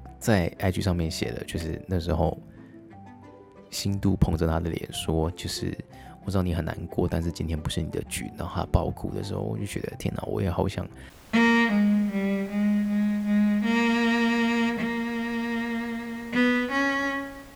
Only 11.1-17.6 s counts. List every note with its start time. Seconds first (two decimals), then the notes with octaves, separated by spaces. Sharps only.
11.33 A#3
11.72 G#3
12.11 G3
12.49 G#3
12.88 G#3
13.26 G#3
13.65 A#3
14.81 A#3
16.33 B3
16.72 C#4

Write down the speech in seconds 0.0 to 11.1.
在 IG 上面写的，就是那时候 新度捧着他的脸说，就是。我知道你很难过，但是今天不是你的局。然后他爆哭的时候，我就觉得天哪，我也好想，